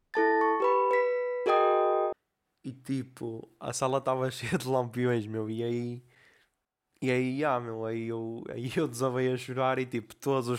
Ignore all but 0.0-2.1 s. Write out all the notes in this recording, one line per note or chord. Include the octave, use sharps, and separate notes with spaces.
E4 A4 A5 A6
C#6
G4 B4 B5
B4 B6
F#4 G#4 A#4 D#5 G5 D#6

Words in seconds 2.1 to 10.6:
E tipo, a sala estava cheia de lampiões, meu, e aí. E aí, ah, meu, aí eu, aí eu desabei a chorar e tipo, todos os